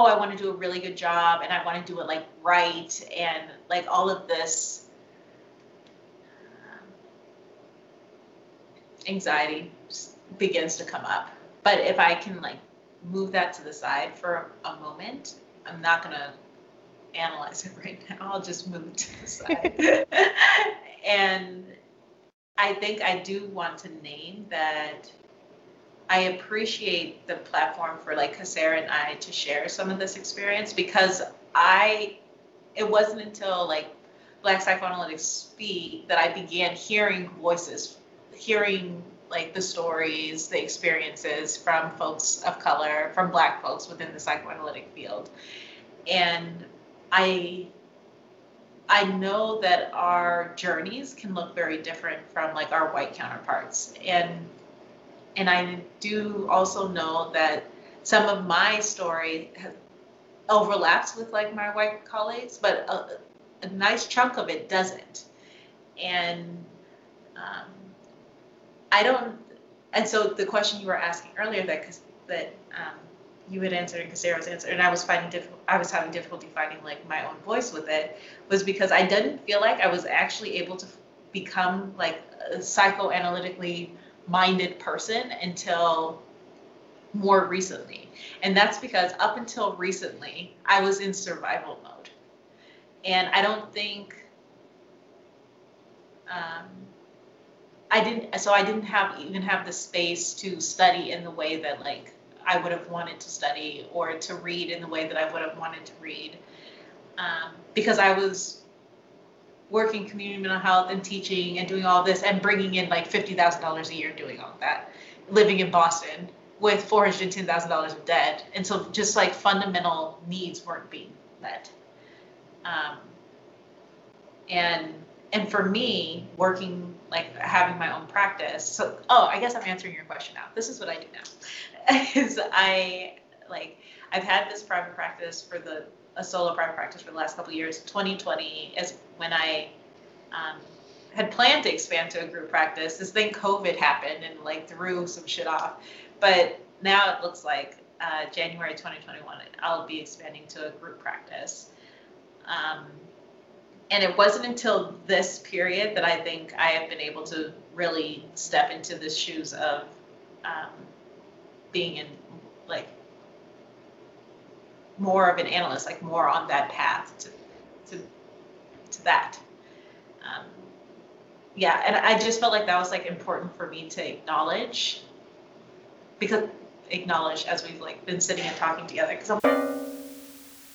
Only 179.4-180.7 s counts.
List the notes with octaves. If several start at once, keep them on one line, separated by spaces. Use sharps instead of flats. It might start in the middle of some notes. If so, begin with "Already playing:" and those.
C4 C#4 B4 D5 D#5 F5